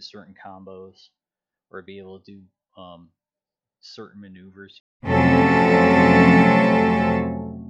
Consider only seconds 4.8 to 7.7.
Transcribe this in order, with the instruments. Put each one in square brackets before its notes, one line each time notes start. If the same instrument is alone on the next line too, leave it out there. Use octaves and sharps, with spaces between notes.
[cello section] F2 C3 F#3 A3 C#4 A4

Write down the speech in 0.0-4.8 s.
certain combos or be able to do um, certain maneuvers.